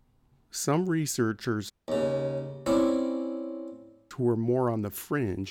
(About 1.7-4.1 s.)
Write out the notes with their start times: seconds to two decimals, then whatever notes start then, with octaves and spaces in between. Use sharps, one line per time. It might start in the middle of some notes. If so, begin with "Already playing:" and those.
1.88 D#2 C#3
2.66 C4 C#4 E4 D5